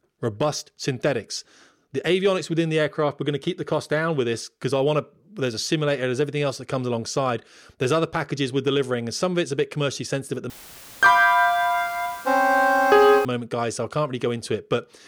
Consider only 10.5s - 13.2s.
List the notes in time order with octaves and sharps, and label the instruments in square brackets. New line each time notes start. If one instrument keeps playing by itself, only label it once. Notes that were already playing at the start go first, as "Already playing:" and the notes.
[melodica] F5 [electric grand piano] B5 D6 G6
[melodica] C4 C#4 C5
[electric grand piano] G#4